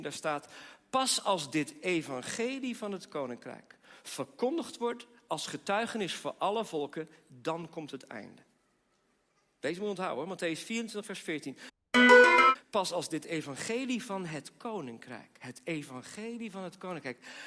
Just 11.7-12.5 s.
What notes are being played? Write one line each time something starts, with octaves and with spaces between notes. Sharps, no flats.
B3
B4
F4
C4